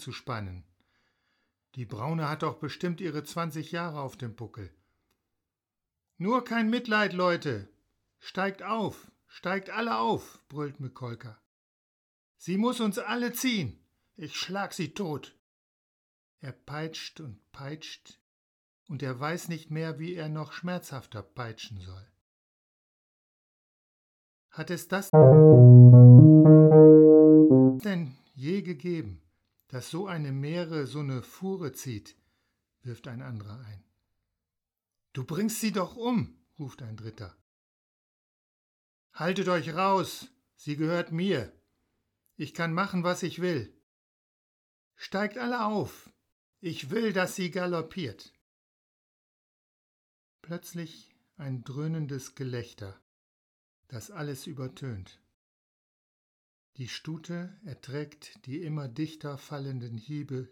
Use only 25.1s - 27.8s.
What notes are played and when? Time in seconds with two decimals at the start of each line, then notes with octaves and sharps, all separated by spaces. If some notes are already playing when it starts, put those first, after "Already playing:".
25.13 D#3
25.22 C3
25.32 D#3
25.52 B2
25.92 B2
26.19 D#3
26.44 D#3
26.71 D#3
27.50 C3